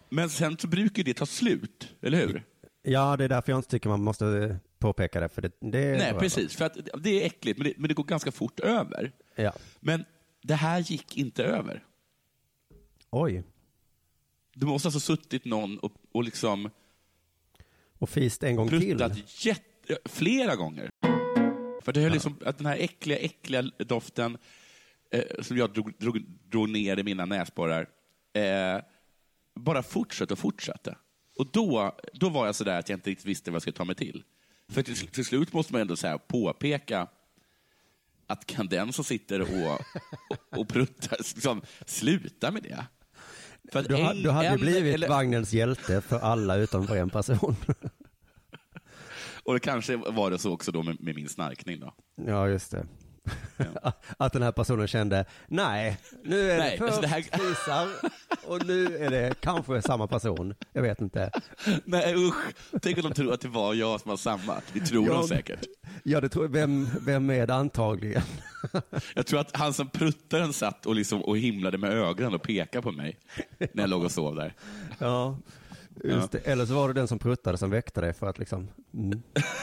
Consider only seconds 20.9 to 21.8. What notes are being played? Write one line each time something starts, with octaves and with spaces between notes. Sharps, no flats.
E2 B2 A#3 B4
A#2 A#3 C#4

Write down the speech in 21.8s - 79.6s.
För det höll liksom, att den här äckliga, äckliga doften eh, som jag drog, drog, drog ner i mina näsborrar eh, bara fortsatte och fortsatte. Och då, då var jag sådär att jag inte riktigt visste vad jag skulle ta mig till. För till, till slut måste man ändå så här påpeka att kan den som sitter och, och, och pruttar liksom, sluta med det? För Du, ha, du hade en- blivit eller- vagnens hjälte för alla utom för en person. Och det kanske var det så också då med, med min snarkning. Då. ja, just det. Att den här personen kände, nej, nu är Nej, det först alltså det här- fisar och nu är det kanske samma person. Jag vet inte. Nej usch, tänk om de tror att det var jag som var samma. Det tror Ja. de säkert. Ja, det tror jag. Vem, vem är det antagligen? Jag tror att han som pruttaren satt och, liksom, och himlade med ögonen och pekade på mig när jag låg och sov där. Ja, just det. Eller så var det den som pruttade som väckte dig för att liksom, mm.